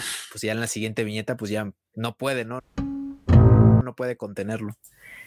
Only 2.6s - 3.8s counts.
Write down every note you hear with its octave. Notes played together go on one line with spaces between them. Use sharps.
C#4
A1 F2 B2